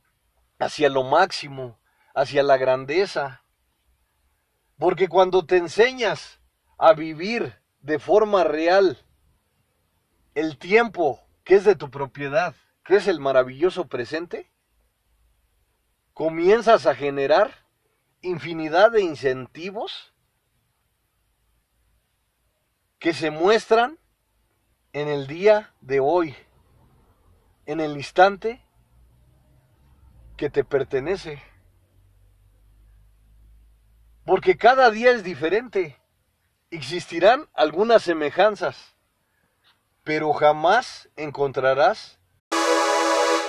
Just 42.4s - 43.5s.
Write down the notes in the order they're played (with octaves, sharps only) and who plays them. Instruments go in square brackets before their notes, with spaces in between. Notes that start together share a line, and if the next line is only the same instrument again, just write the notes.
[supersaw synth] E4 G#4 B4 C#5 D5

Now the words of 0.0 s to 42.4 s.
hacia lo máximo, hacia la grandeza. Porque cuando te enseñas a vivir de forma real el tiempo que es de tu propiedad, que es el maravilloso presente, comienzas a generar infinidad de incentivos que se muestran en el día de hoy, en el instante que te pertenece. Porque cada día es diferente. Existirán algunas semejanzas pero jamás encontrarás